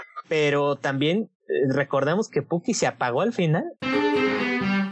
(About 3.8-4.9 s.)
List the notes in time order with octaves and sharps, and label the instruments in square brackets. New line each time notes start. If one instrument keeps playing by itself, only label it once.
[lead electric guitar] C4
[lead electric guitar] D4 [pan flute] G#4
[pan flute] G#4
[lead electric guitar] C4
G#3
[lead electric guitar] B3 [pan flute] G4
[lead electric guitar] G3